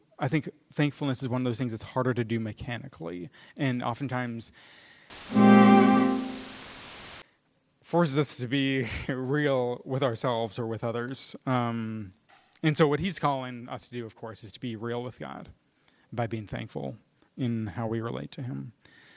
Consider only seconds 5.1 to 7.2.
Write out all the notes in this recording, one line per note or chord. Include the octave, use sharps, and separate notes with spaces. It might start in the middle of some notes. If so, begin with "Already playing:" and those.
A#2 G#3 C4 G4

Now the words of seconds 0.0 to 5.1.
I think thankfulness is one of those things that's harder to do mechanically, and oftentimes